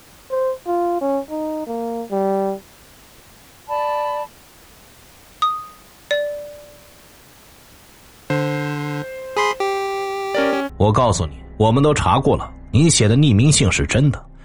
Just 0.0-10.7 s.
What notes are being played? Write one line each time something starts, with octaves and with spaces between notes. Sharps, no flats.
C5
F4
C#4
D#4
A#3
G3
D5 A5 B5
D#6
D5
D3 C5
G#4 B5 C6
G4
C#4 A#4 D5
C#4